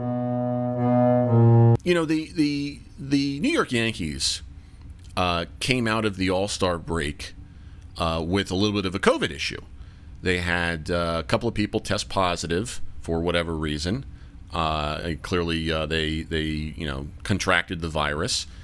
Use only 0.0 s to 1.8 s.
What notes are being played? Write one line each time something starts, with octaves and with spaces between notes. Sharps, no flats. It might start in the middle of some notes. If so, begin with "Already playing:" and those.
Already playing: B2
B2
A#2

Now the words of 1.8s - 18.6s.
you know the the the New York Yankees uh, came out of the All Star break uh, with a little bit of a COVID issue. They had uh, a couple of people test positive for whatever reason. Uh, clearly, uh, they they you know contracted the virus,